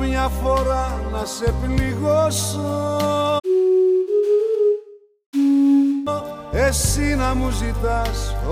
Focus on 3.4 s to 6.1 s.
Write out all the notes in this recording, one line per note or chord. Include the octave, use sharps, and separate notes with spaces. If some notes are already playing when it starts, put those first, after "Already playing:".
F#4
G#4
G#4
A4
G#4
C#4